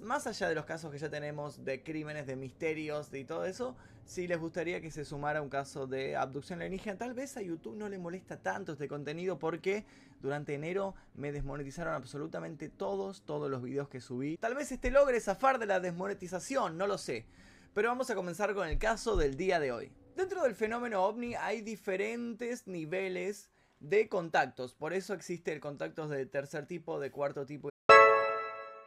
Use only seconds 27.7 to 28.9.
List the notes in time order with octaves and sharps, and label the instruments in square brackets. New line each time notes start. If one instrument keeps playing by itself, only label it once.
[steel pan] A4 C#5 E5 E6